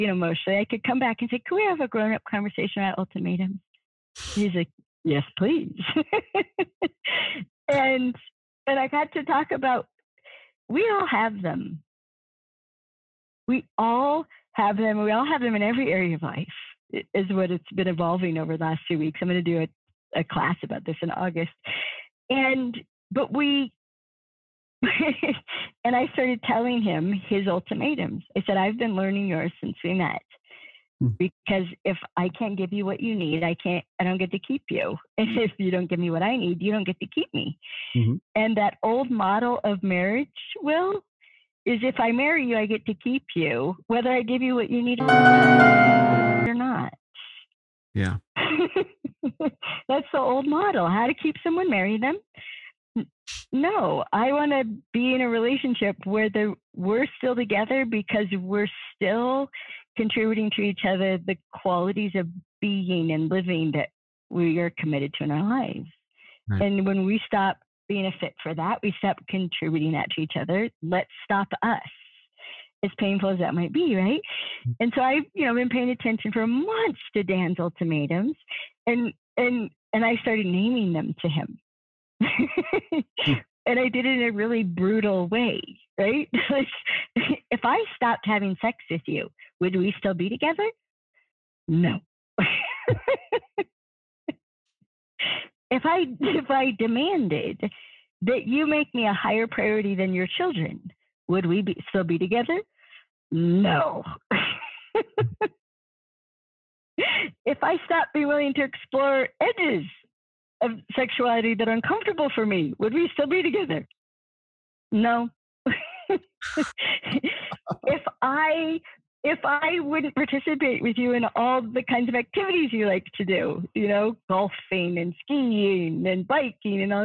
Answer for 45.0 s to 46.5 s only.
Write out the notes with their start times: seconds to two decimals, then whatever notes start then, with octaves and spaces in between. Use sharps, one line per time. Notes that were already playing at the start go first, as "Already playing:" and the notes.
Already playing: D3 C4
45.08 B2 F#5 F#6
45.25 F#5 F#6
45.33 B2
45.42 F#5 F#6
45.59 G#3 F5 F6
45.85 C3
46.10 A#2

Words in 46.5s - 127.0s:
or not. Yeah. That's the old model. How to keep someone, marry them. No, I want to be in a relationship where the, we're still together because we're still contributing to each other the qualities of being and living that we are committed to in our lives. Right. And when we stop being a fit for that, we stop contributing that to each other. Let's stop us. As painful as that might be, right? Mm-hmm. And so I've, you know, been paying attention for months to Dan's ultimatums and and and I started naming them to him. Hmm. and I did it in a really brutal way, right? If I stopped having sex with you, would we still be together? No. if I if I demanded that you make me a higher priority than your children, would we be, still be together? No. if I stopped being willing to explore edges of sexuality that are uncomfortable for me, would we still be together? No. if I if I wouldn't participate with you in all the kinds of activities you like to do, you know, golfing and skiing and biking and all